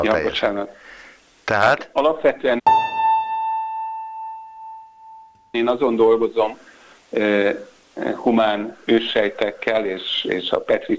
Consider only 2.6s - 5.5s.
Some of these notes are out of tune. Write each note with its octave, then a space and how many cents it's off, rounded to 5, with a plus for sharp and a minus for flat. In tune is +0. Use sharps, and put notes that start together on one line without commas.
A5 +10